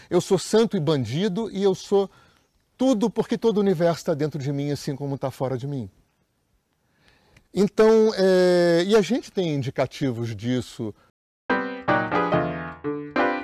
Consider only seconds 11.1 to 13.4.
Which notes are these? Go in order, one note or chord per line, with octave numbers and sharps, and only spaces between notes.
G3 B3 C4 C5
A#2 F#3 D#4 D5 G5 F#6
F3 D4 G4 G#4 B4
E2 D3 F4 D#5
D3
C4 D4 F4 G4 B4